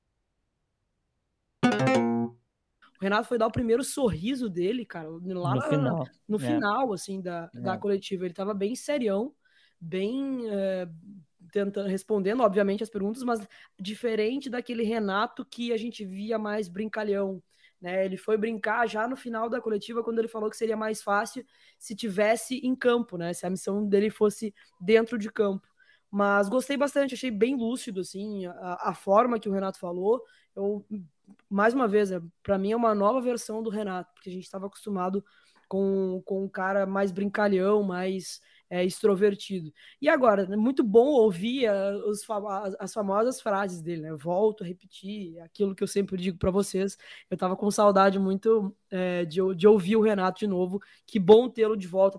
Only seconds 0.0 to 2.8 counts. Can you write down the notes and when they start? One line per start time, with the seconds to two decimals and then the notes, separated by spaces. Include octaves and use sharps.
1.64 B3
1.72 G#3
1.79 C3
1.87 C4
1.94 A#2